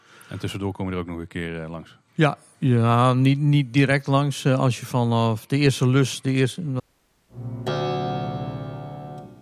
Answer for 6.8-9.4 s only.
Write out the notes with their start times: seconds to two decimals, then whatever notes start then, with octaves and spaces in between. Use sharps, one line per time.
7.33 A#1 C3 F#3
7.67 D2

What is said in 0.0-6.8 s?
en tussendoor kom je er ook nog een keer eh, langs. Ja, ja niet, niet direct langs. eh, als je vanaf de eerste lus, de eerste,